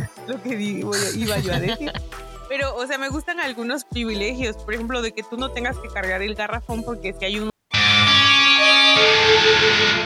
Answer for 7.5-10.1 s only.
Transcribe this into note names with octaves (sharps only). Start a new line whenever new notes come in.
G#2 D6
C#4
D#5 D6
F3 G#3 A4